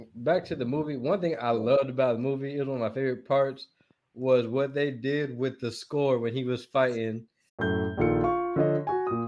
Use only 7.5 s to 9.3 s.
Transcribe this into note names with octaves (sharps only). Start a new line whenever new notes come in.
F#2 A2 A3 G6
A#1 D#3 F4 A4 C#7
F4 F5 C#6
D3 F3 C#5 D#5
F#4 G#5
A#2 D#6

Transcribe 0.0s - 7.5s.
back to the movie. One thing I loved about the movie, it was one of my favorite parts, was what they did with the score when he was fighting